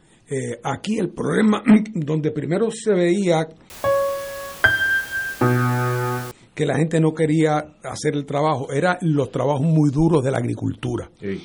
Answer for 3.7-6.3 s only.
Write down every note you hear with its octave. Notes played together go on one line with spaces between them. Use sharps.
C#5
G6
B2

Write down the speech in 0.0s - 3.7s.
Eh, aquí el problema, donde primero se veía